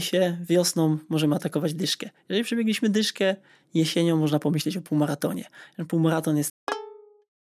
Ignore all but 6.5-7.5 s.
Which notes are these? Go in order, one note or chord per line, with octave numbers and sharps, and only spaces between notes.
G#4 A4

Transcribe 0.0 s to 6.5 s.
się, wiosną możemy atakować dyszkę. Jeżeli przebiegliśmy dyszkę, jesienią można pomyśleć o półmaratonie. Półmaraton jest